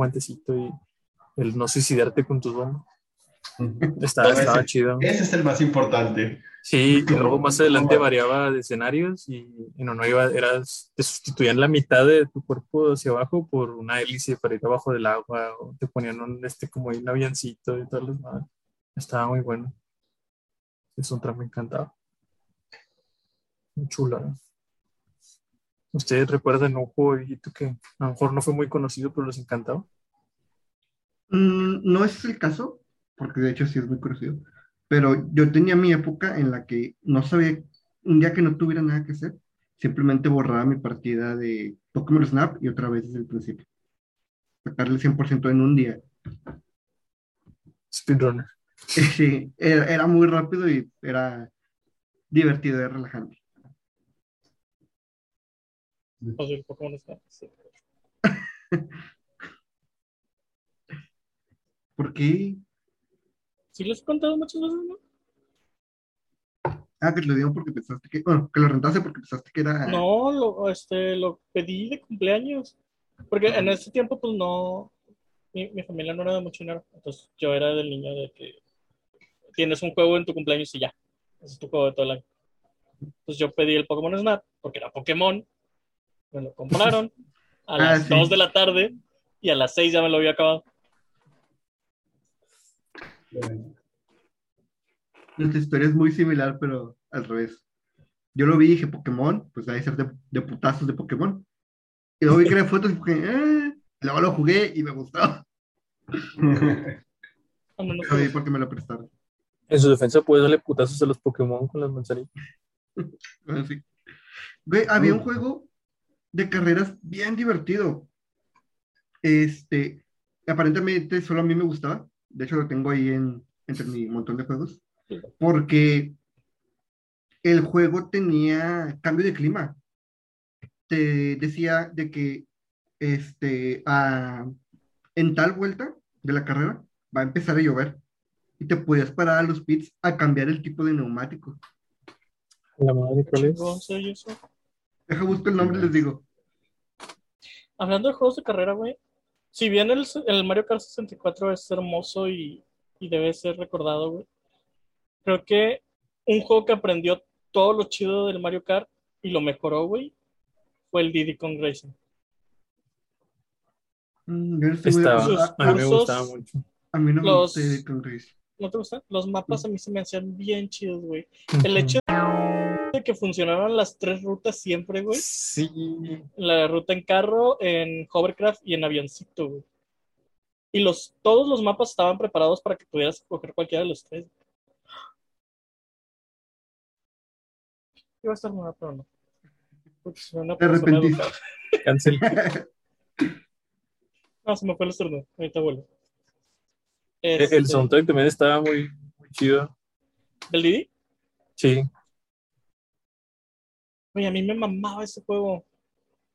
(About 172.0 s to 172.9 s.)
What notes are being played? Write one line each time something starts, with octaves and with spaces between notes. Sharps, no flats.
F3 D#4 E4 G#4 A4 D5 G#5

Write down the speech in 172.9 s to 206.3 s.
de que funcionaran las tres rutas siempre, güey. Sí, La ruta en carro, en hovercraft y en avioncito, güey. Y los, todos los mapas estaban preparados para que pudieras escoger cualquiera de los tres. Iba a estar buena, pero no. Porque soy una Te persona educada. cancel. No, se me fue el estornudo. Ahorita vuelvo. El Este, soundtrack también estaba muy, muy chido. ¿Del Didi? Sí, Oye, a mí me mamaba ese juego.